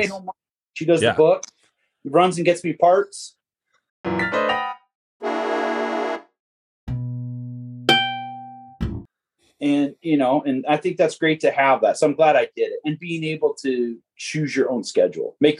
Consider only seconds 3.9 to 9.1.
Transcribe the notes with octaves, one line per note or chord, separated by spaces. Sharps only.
F#2 A#2 E3
F6 A6 B6
A3 D4 B4 C5 D#5
F#5 G5 B5 D#6 A#6 F7
A#3 D4 E4 F#4 G#4
B2
G5
D#1 A1